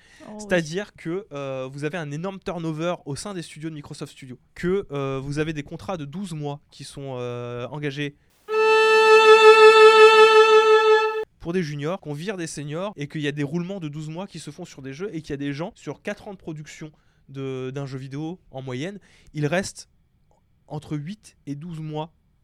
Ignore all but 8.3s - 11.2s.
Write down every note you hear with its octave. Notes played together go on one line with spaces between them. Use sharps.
A4 A5